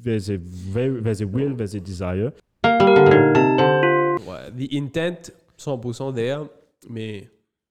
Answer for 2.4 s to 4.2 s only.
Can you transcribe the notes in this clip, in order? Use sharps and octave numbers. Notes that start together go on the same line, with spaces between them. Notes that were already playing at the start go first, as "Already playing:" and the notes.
A#3 F5
G3
A#4
D3
A2
A#2 D#4
C3 A5
D3 C5
F4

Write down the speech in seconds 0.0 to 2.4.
very- there's a will, there's a desire.